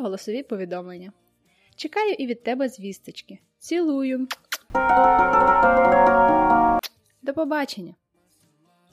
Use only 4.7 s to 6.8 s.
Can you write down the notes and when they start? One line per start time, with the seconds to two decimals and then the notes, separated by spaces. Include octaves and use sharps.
4.75 C4 A#4
4.89 F#5
4.97 C4
5.04 A4
5.19 F#3 A#4
5.33 A4
5.40 C4
5.47 A#4
5.63 A#3 C5
5.77 C5
5.85 F#3
5.92 C#5
6.06 A#3 A#4
6.28 D#3
6.50 A#3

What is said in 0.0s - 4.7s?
голосові повідомлення. Чекаю і від тебе звісточки. Цілую.